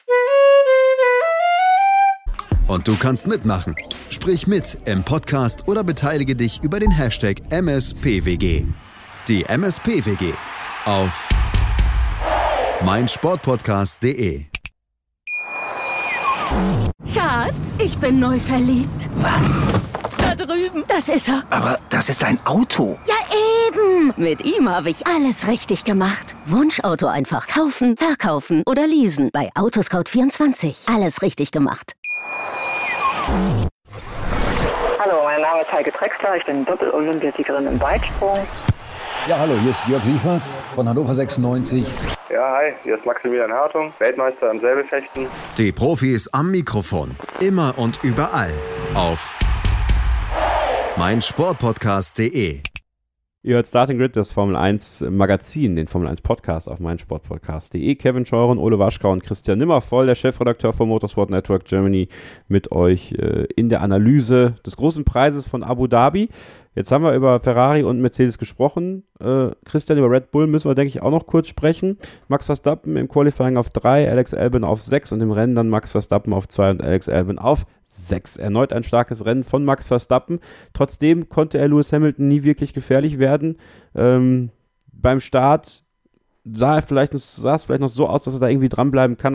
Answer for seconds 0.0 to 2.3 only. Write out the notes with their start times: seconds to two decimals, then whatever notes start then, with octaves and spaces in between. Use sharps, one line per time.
0.08 B4
0.27 C#5
0.65 C5
0.97 C5
1.03 B4
1.21 E5
1.40 F5
1.58 F#5
1.78 G5